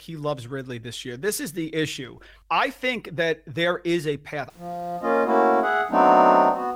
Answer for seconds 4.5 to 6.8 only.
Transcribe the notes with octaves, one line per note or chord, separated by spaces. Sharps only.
F3
A#3 C#4 F4 D#5
A3 A#3 C#4 E4 F#4
G#4 E5 F#5
F#3 A3 B3 C4 D4 D#4
B3 F#4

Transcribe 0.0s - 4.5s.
He loves Ridley this year. This is the issue. I think that there is a path.